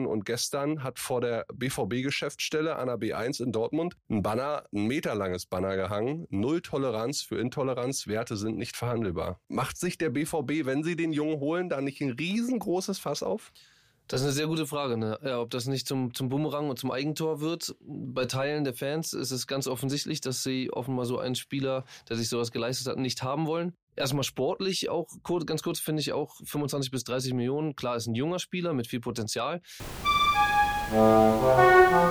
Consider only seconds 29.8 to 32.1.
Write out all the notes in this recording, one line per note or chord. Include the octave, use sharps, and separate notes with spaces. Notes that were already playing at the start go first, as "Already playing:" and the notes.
D6
G#5
A2
C3
F#4
F3